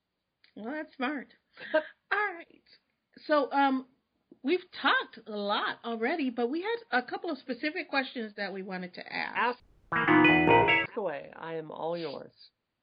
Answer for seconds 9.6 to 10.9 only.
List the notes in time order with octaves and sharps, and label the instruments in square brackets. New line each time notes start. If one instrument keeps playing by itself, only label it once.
[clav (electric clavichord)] E3 A#3
[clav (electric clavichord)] A#2 E3 B3 [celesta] D#4 F4
[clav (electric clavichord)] E2 B4
[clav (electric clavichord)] A#1 F2 B4 [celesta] A#5
[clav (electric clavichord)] E4 C#5